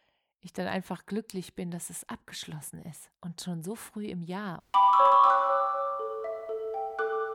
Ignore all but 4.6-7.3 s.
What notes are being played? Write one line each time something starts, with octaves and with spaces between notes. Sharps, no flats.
G5 B5 D6
C#6 E6
C#5
D6
C#6 E6
G5 E6
D6 F#6
C#5
C#5
A4
E5
A4
G5
A4 D6 F#6